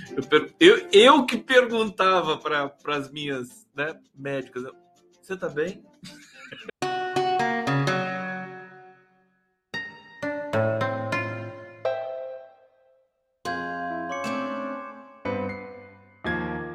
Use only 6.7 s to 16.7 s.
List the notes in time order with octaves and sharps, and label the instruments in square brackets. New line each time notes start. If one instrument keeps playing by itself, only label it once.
[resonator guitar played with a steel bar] F#4
F#4
A#3
C#3
F#3
[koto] A#5
D4
A2
C4
F4
[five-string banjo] C5 E5 G5
[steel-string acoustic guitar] F2 G#4 F5 [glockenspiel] C6 G6 G#6
[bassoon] E4
[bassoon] C#4 [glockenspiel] C6 D6 C#7
[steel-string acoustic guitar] A3 C4 D4 [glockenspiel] D6 E7
[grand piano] G2 B3 C4 B4 C#7
C7
D#2 F3 A#3 G#6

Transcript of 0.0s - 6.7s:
eu, eu, eu que perguntava para as minhas né, médicas, você tá bem?